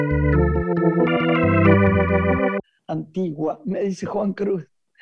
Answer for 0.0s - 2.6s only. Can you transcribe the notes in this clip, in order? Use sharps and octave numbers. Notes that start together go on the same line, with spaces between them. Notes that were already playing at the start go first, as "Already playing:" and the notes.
Already playing: D3 B4
D2
F3 A4
F3
E3 A4
B3
D5 F5
E3
D5
C5 E5
G2
G3 B4 D5
F2
G3
C4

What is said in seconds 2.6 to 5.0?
antigua, me dice Juan Cruz.